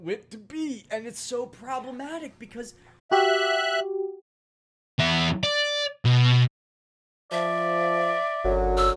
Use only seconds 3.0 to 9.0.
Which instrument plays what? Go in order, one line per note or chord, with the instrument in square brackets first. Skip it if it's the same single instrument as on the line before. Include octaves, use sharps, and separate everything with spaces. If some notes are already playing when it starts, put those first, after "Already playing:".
[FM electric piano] F#4 G4 [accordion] E5 F#6
[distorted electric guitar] E2 E5
D5
B2
[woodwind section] F3 [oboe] D5 [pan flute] E5
[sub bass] G1 [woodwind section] F#2 D3 F#3
[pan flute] E6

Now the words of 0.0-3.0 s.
Whit to be, and it's so problematic because,